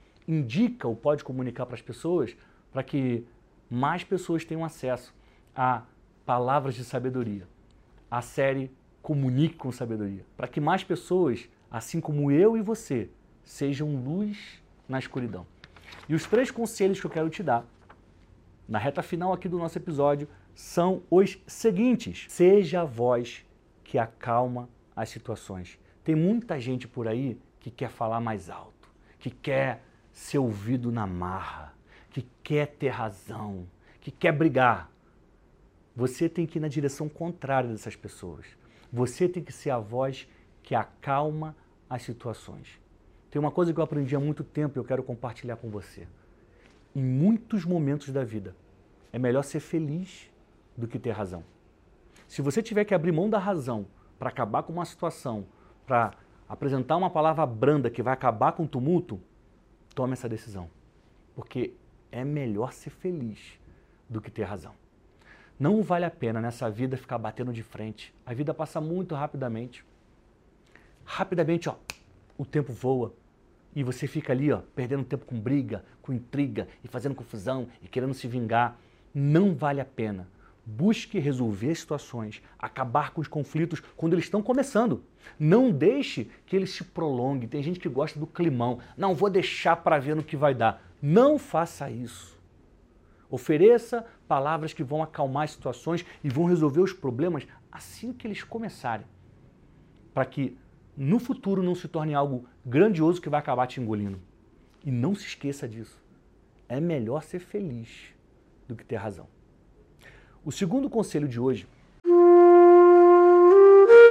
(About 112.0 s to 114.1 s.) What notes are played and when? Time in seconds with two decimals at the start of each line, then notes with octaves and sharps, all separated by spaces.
112.06 F4
113.51 G4
113.87 A#4